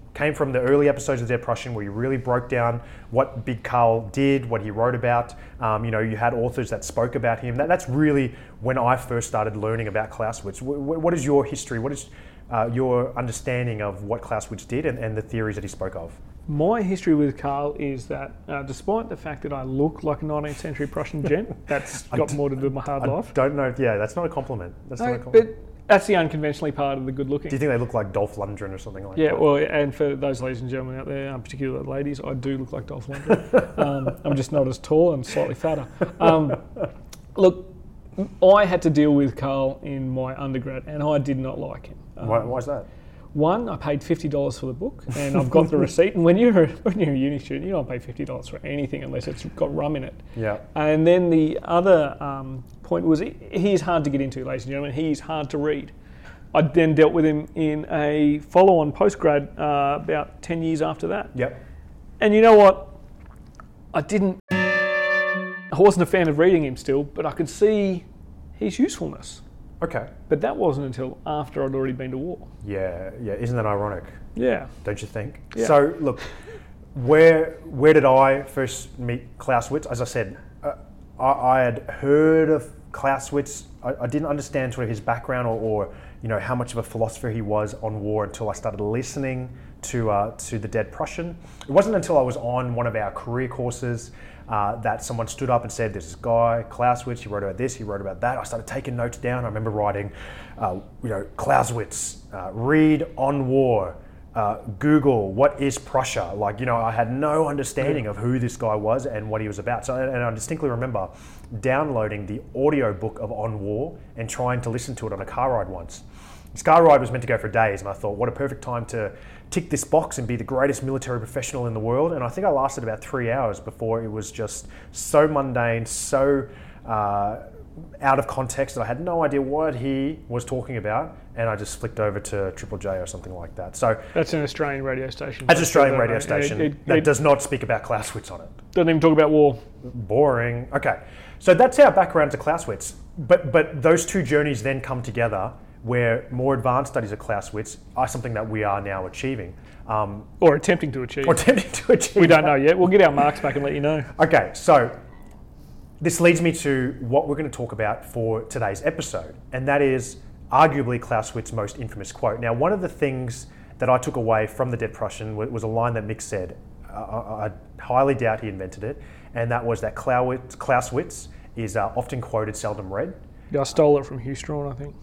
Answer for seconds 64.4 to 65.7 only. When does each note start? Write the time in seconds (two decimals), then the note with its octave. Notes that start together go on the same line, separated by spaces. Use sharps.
64.51 F#3 D5